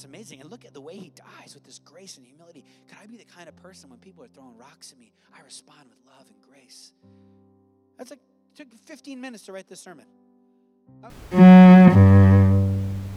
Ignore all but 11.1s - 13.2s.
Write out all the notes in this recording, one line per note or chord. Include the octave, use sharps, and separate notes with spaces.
F#3
G2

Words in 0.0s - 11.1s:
amazing. And look at the way he dies with this grace and humility. Could I be the kind of person when people are throwing rocks at me, I respond with love and grace? That's like took 15 minutes to write this sermon. That